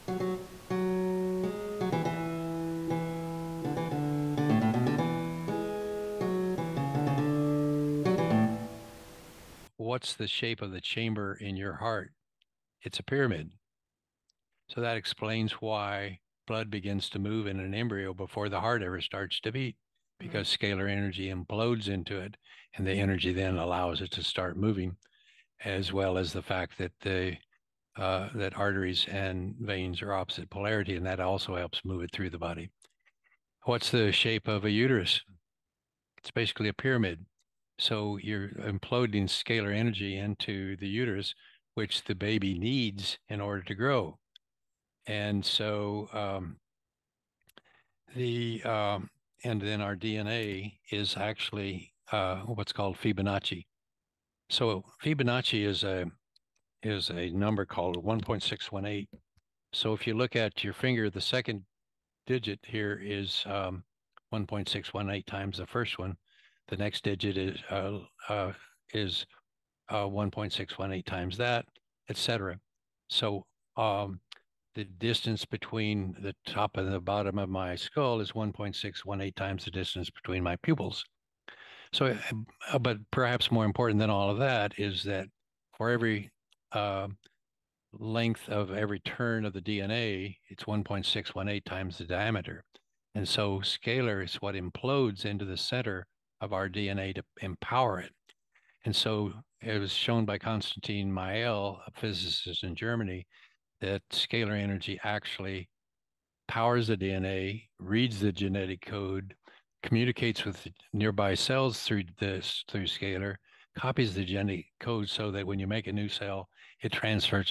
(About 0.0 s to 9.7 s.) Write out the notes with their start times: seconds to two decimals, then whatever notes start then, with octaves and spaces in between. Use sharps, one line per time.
0.08 F#3
0.20 F#3
0.70 F#3
1.43 G#3
1.81 F#3
1.92 E3
2.05 E3
2.90 E3
3.65 D3
3.77 E3
3.91 D3
4.37 D3
4.49 A2
4.61 A2
4.74 B2
4.87 D3
4.98 E3
5.48 G#3
6.21 F#3
6.58 E3
6.77 C#3
6.95 D3
7.07 C#3
7.18 D3
8.05 F#3
8.18 E3
8.30 A2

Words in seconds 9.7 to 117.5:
what's the shape of the chamber in your heart? It's a pyramid. So that explains why blood begins to move in an embryo before the heart ever starts to beat because scalar energy implodes into it and the energy then allows it to start moving as well as the fact that the uh, that arteries and veins are opposite polarity, and that also helps move it through the body. What's the shape of a uterus? It's basically a pyramid. So you're imploding scalar energy into the uterus, which the baby needs in order to grow. And so um, the um, and then our DNA is actually uh, what's called Fibonacci. So Fibonacci is a is a number called 1.618. So if you look at your finger, the second digit here is um, 1.618 times the first one. The next digit is uh, uh, is uh, 1.618 times that, etc. So um, the distance between the top and the bottom of my skull is 1.618 times the distance between my pupils. So, uh, but perhaps more important than all of that is that for every uh, length of every turn of the DNA, it's 1.618 times the diameter. And so scalar is what implodes into the center of our DNA to empower it. And so it was shown by Konstantin Meyl, a physicist in Germany, that scalar energy actually powers the DNA, reads the genetic code, communicates with nearby cells through this through scalar, copies the genetic code so that when you make a new cell, it transfers